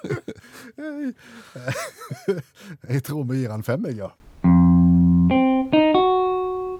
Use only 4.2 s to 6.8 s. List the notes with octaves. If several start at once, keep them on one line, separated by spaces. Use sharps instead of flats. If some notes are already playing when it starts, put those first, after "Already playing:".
F2
C4
D#4
F#4